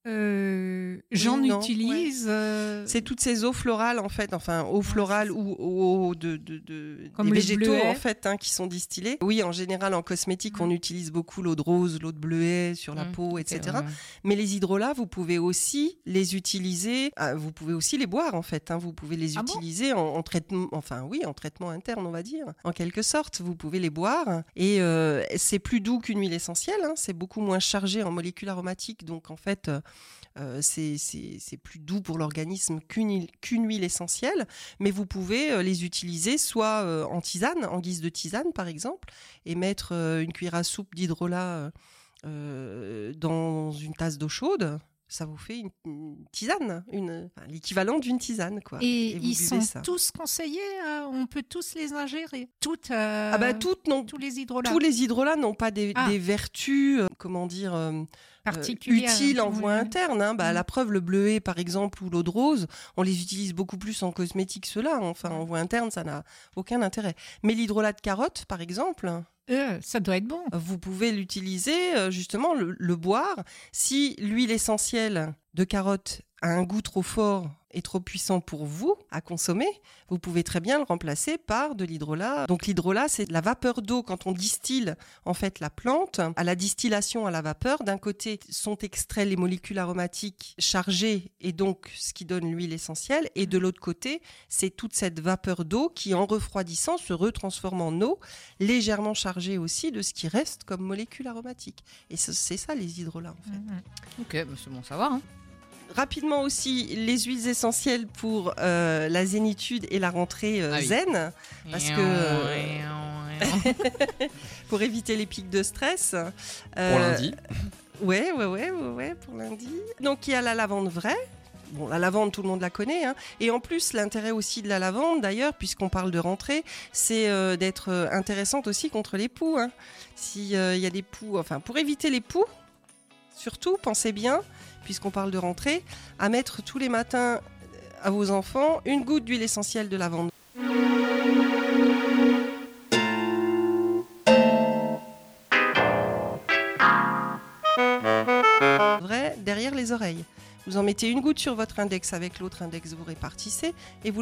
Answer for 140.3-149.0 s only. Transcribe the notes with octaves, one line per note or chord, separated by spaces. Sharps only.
B3 C#4 A#4
A2 F4 A4 A#5
D#2 A3 C5 E5 A5 A#5
B3 C4 D#4 G4 G#4 C5
A#1 E2 G#2 D4 C5 G5
E4 G4 C#5 E5
C#3 F3 G#3 A#3 C4
D#5
B3
A2
B3
A4
C#3
G#3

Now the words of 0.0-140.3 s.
Euh, J'en Oui, utilise. euh, C'est toutes ces eaux florales, en fait, enfin, eaux florales ou eaux de, de, de Comme des végétaux, en fait, hein, qui sont distillés. Oui, en général, en cosmétique, on utilise beaucoup l'eau de rose, l'eau de bleuet sur la Mmh, peau, etc. ouais. Mais les hydrolats, vous pouvez aussi les utiliser. ah, vous pouvez aussi les boire en fait. hein, vous pouvez les Ah bon utiliser en, en traitement, enfin oui, en traitement interne, on va dire. En quelque sorte, vous pouvez les boire. Et euh, c'est plus doux qu'une huile essentielle. hein, c'est beaucoup moins chargé en molécules aromatiques. Donc en fait, euh, c'est c'est plus doux pour l'organisme qu'une huile- essentielle. Mais vous pouvez euh, les utiliser soit euh, en tisane, en guise de tisane par exemple, et mettre euh, une cuillère à soupe d'hydrolat. euh, euh, dans une tasse d'eau chaude, ça vous fait une, une tisane, une, enfin, l'équivalent d'une tisane, quoi. Et, ils sont ça. tous conseillés, euh, on peut tous les ingérer. Toutes, euh, Ah bah toutes non. tous les hydrolats Tous les hydrolats n'ont pas des, Ah. des vertus, euh, comment dire, euh, utiles en voie interne. Hein. Bah, Mm. La preuve, le bleuet, par exemple, ou l'eau de rose, on les utilise beaucoup plus en cosmétique, ceux-là. Enfin, en voie interne, ça n'a aucun intérêt. Mais l'hydrolat de carotte, par exemple, Euh, ça doit être bon. vous pouvez l'utiliser, euh, justement, le, le boire. Si l'huile essentielle de carotte a un goût trop fort et trop puissant pour vous à consommer, vous pouvez très bien le remplacer par de l'hydrolat. Donc l'hydrolat, c'est la vapeur d'eau quand on distille en fait la plante. À la distillation à la vapeur, d'un côté sont extraits les molécules aromatiques chargées et donc ce qui donne l'huile essentielle, et de l'autre côté, c'est toute cette vapeur d'eau qui, en refroidissant, se retransforme en eau légèrement chargée aussi de ce qui reste comme molécules aromatiques. Et ce- c'est ça les hydrolats en fait. Ok, bah, c'est bon savoir. Rapidement aussi, les huiles essentielles pour euh, la zénitude et la rentrée euh, Ah oui. zen, Parce que- pour éviter les pics de stress. Pour Euh, lundi. Ouais, ouais, ouais, ouais, ouais, pour lundi. Donc il y a la lavande vraie. Bon, la lavande, tout le monde la connaît. Hein. Et en plus, l'intérêt aussi de la lavande, d'ailleurs, puisqu'on parle de rentrée, c'est euh, d'être euh, intéressante aussi contre les poux. Hein. S'il y a des poux, enfin, pour éviter les poux, surtout, pensez bien, puisqu'on parle de rentrée, à mettre tous les matins euh, à vos enfants une goutte d'huile essentielle de lavande